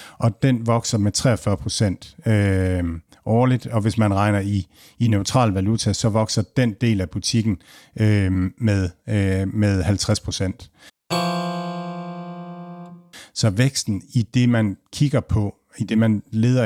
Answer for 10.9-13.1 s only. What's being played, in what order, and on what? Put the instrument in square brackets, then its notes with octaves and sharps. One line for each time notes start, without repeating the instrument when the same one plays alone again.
[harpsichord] E3 F3 C#6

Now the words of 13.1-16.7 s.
Så væksten i det, man kigger på, i det, man leder